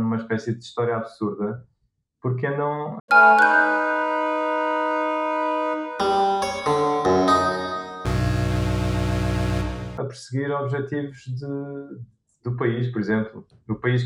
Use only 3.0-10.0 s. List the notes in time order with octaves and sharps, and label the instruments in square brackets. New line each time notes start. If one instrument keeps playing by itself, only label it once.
[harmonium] A3 B4 C#5 [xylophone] G#5 F6
[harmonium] D#4 B4 [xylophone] F#6 G6
[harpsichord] G3
C#5
D3
F#2
D#4
[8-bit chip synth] B1 G2 B2